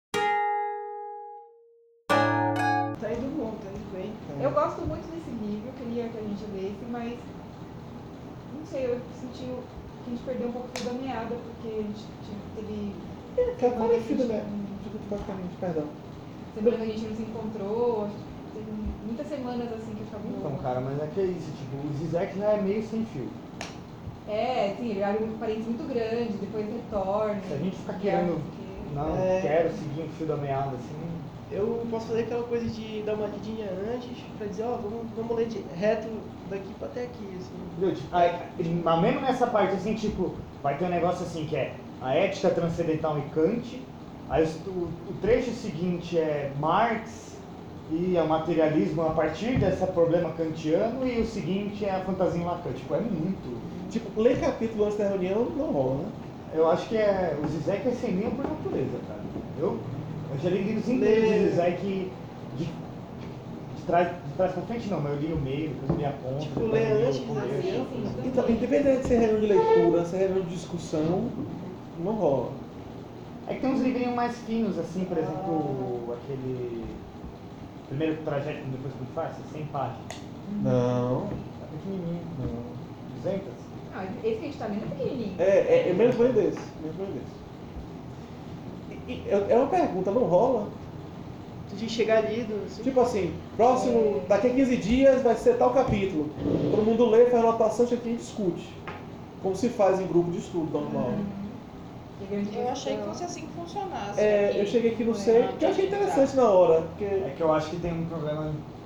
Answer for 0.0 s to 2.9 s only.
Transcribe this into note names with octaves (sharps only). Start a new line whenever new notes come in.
G#4 A#4
A2 D4 A#4 F#5 G#5
F#5 G#5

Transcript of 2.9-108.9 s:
Tá indo bom, tá indo bem. Eu gosto muito desse livro, queria que a gente lesse, mas não sei, eu senti que a gente perdeu um pouco da meada, porque a gente teve Que é parecido, né? Pra gente, perdão. semana que a gente não se encontrou, Teve muitas semanas assim que eu ficava Então, cara, mas é que é isso, tipo, o Zizek já é meio sem fio. É, sim, ele abre um parênteses muito grande, depois retorna. Se a gente ficar e querendo- porque- Não, É. quero seguir um fio da meada, assim. Eu posso fazer aquela coisa de dar uma lidinha antes pra dizer, ó, vamos, vamos ler de reto daqui pra até aqui, assim. Entendeu? Tipo, aí, mas mesmo nessa parte, assim, tipo, vai ter um negócio assim que é a ética transcendental em Kant, aí o, o trecho seguinte é Marx e é o materialismo a partir desse problema kantiano, e o seguinte é a fantasia em Lacan. Tipo, é muito. Tipo, ler capítulo antes da reunião não rola, né? Eu acho que é. O Zizek é sem linha por natureza, cara. Eu, eu já li livros inteiros de Zizek de, de, trás, de trás pra frente, não, mas eu li o meio, depois eu li a ponta. Tipo, o antes da começo. Sim, sim, tudo Então, independente de ser reunião de leitura, ser reunião de discussão, não rola. É que tem uns livrinhos mais finos, assim, por exemplo, aquele. Primeiro trajeto depois do farsa, 100 páginas. Não. Tá pequenininho. 200? Ah, esse que a gente tá lendo é pequenininho. É, é, é menos bem desse. Menos bem desse. E- e é é uma pergunta, não rola? De chegar lido, assim. Tipo assim, próximo, daqui a 15 dias vai ser tal capítulo. Todo mundo lê, faz anotação, chega aqui e discute. Como se faz em grupo de estudo normal. Que grande Eu achei que fosse assim que funcionasse. É, aqui. eu cheguei aqui no É, sei, porque eu achei interessante na hora, porque É que eu acho que tem um problema